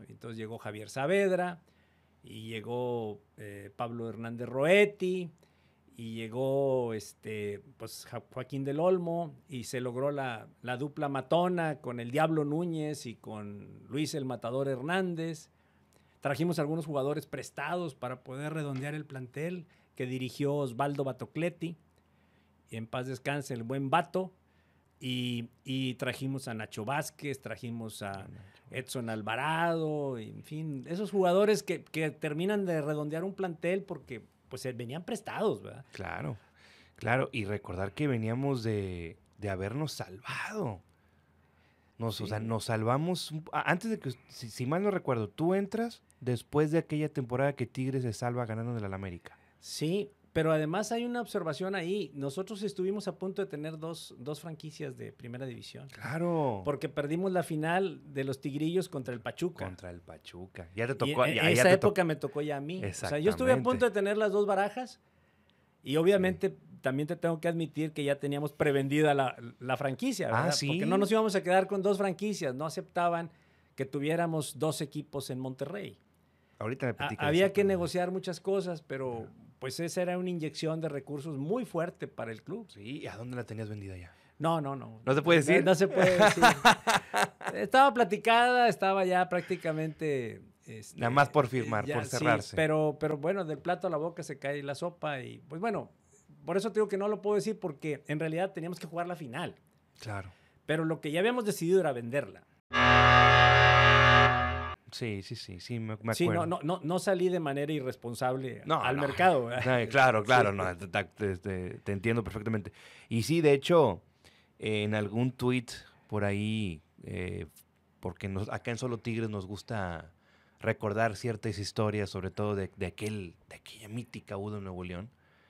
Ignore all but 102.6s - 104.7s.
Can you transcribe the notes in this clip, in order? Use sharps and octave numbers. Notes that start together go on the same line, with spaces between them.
E2 B2 B3 G#4 C#5 D6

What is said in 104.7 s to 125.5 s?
Sí, sí, sí, sí, me, acuerdo. Sí, no, no, no, no salí de manera irresponsable al mercado. claro, claro, no, te, entiendo perfectamente. Y sí, de hecho, en algún tweet por ahí, eh, porque nos, acá en Solo Tigres nos gusta recordar ciertas historias, sobre todo de, aquel, de aquella mítica U de Nuevo León,